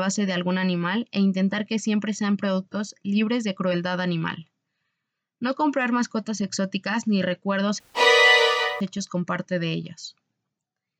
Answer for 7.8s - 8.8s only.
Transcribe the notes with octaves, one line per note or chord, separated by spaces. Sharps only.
A#4 B4 D5 D#5 F#5 B5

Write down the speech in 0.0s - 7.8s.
base de algún animal e intentar que siempre sean productos libres de crueldad animal. No comprar mascotas exóticas ni recuerdos